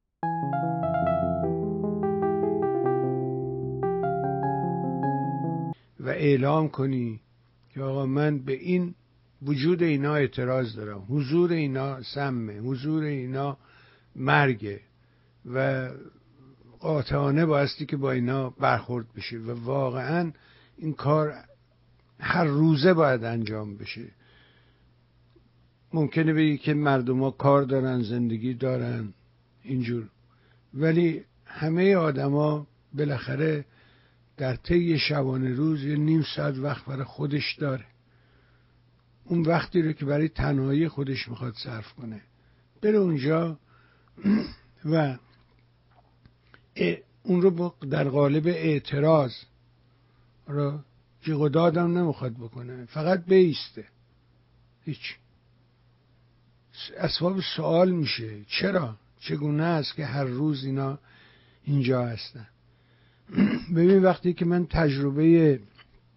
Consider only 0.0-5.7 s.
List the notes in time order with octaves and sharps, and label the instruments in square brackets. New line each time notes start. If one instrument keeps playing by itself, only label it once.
[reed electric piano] E3 G#5
C#3
F5
E3
F2 E5
F5
F2 E5
F2
E3 G4
G#3
G#3
G#2 G4
E4 G4
E4 G#4
C3 G4
F4
C3 G4
C3
C3
C2
C2
F3 G4
C#3 F5
C#3 G5
C#3 G#5
F3
C4
C#3 G#5
E3
E3